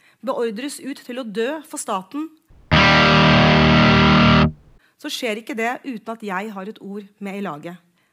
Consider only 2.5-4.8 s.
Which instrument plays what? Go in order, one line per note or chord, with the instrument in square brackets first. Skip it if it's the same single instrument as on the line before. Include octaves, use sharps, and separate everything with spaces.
[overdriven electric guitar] D#2 G3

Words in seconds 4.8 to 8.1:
så skjer ikke det uten at jeg har et ord med i laget.